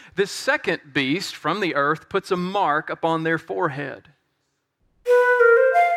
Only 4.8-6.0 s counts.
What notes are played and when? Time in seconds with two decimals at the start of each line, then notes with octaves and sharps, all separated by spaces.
5.07 B4
5.40 A#4
5.57 C5
5.73 F5